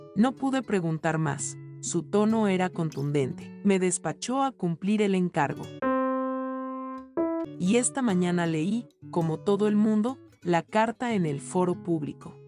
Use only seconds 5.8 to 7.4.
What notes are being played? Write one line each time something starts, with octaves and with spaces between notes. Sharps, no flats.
C4
E4